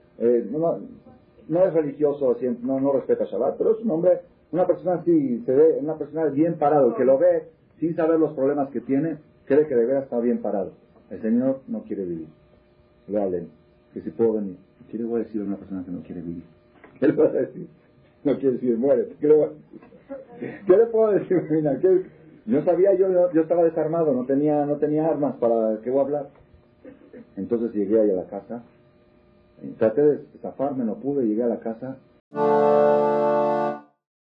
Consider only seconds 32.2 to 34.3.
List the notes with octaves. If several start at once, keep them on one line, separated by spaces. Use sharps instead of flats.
D3 F3 A3 D4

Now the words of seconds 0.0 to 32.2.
eh, no, es religioso, no, no respeta Shabbat, pero es un hombre, una persona así, se ve, una persona bien parado, que lo ve sin saber los problemas que tiene, cree que de verdad está bien parado. El Señor no quiere vivir. Le que si puedo venir. ¿Qué le voy a decir a una persona que no quiere vivir? ¿Qué le voy a decir? No quiere decir, muere. ¿Qué le, ¿Qué le puedo decir? Mira, Yo sabía, yo, estaba desarmado, no tenía, no tenía armas para, ¿qué voy a hablar? Entonces llegué ahí a la casa Traté de zafarme, no pude, llegué a la casa,